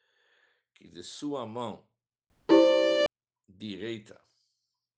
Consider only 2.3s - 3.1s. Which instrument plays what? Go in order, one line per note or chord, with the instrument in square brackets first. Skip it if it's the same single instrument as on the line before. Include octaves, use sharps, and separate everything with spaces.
[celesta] E4 G4 C5 [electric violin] D5